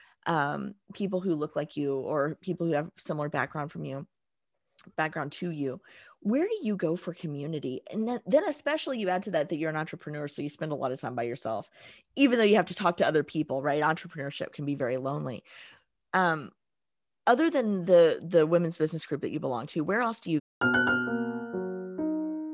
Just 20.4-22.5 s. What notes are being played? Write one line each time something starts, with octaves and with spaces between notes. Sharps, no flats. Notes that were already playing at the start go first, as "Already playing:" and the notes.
B2 F6
F#6
F6
A#3
F#3
D#4